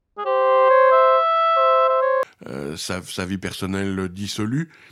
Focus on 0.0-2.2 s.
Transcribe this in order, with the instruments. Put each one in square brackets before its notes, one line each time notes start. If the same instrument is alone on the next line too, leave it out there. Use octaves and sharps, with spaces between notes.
[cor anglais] G#4
[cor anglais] G4 [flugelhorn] C5
[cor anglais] C#5
E5
[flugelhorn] C5
[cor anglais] E5
C#5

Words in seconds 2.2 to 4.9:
euh, sa, vie personnelle dissolue.